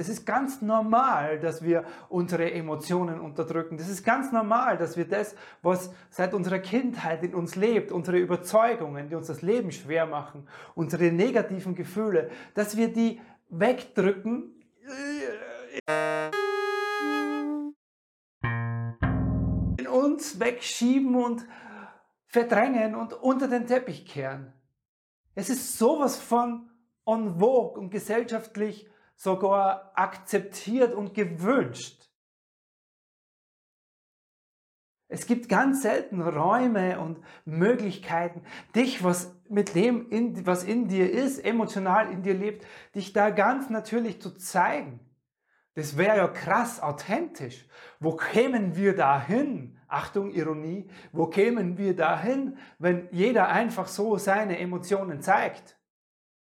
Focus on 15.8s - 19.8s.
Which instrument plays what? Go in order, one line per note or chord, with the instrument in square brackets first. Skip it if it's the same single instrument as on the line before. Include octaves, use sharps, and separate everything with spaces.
[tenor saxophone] D#3 [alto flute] E5
[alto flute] G4 [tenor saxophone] G#4
[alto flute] D4
[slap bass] A#2
E1 B1 G#2 C4